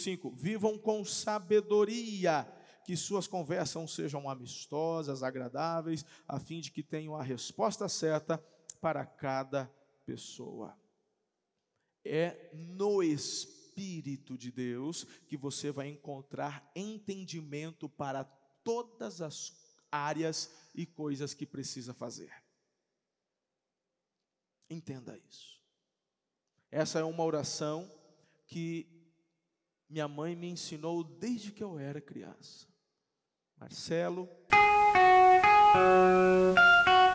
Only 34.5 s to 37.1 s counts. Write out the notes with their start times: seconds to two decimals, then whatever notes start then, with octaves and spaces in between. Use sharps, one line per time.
34.53 G#4
34.95 F#4
35.44 G#4
35.75 F#3
36.57 F5
36.87 F#4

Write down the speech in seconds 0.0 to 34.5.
5: Vivam com sabedoria, que suas conversas sejam amistosas, agradáveis, a fim de que tenham a resposta certa para cada pessoa. É no Espírito de Deus que você vai encontrar entendimento para todas as áreas e coisas que precisa fazer. Entenda isso. Essa é uma oração que minha mãe me ensinou desde que eu era criança. Marcelo,